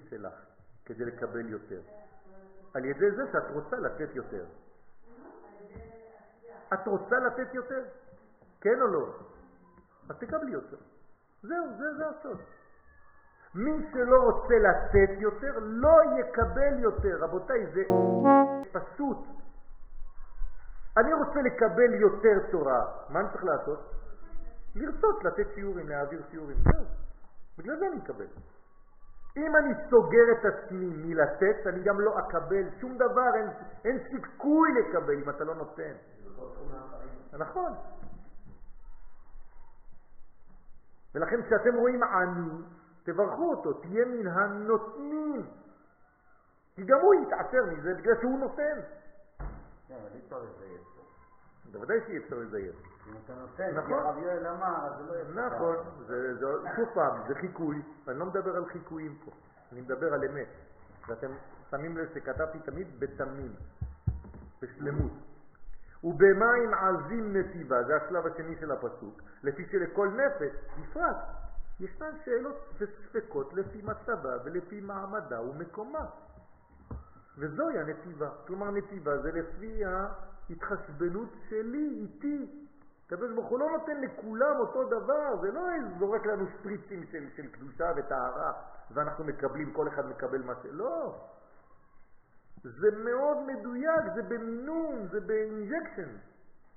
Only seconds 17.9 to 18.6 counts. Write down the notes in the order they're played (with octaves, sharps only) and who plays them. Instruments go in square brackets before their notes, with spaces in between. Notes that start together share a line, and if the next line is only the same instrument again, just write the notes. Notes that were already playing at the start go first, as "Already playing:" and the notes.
Already playing: [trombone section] A#2 F#3 A#3
C#4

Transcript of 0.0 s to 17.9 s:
שלך כדי לקבל יותר. על ידי זה שאת רוצה לתת יותר. את רוצה לתת יותר? כן או לא? אז תקבלי יותר. זהו, זה, זה הסוד. מי שלא רוצה לתת יותר, לא יקבל יותר. רבותיי, זה